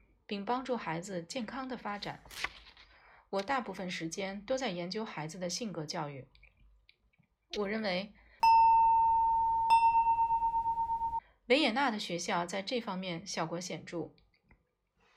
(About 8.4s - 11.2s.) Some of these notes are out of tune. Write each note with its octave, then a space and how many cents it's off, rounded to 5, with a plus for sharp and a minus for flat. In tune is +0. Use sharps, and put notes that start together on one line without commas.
A#5 -45
A#5 -30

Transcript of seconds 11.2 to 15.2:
维也纳的学校在这方面效果显著。